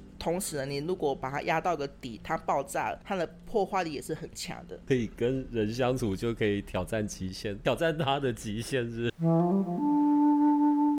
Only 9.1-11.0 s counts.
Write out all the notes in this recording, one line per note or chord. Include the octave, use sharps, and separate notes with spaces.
E3
F3
G3
F3
D4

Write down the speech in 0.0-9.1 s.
同时呢，你如果把它压到个底，它爆炸了，它的破坏力也是很强的。可以跟人相处，就可以挑战极限，挑战他的极限是。